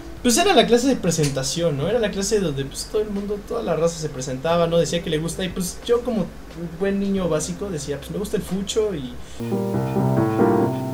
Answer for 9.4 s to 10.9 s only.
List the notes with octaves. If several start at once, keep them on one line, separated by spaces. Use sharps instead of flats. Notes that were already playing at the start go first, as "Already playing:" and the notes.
Already playing: A#2
G3 A#3
C2
C3 G3
A2
G3 A#3 D4 F4
C3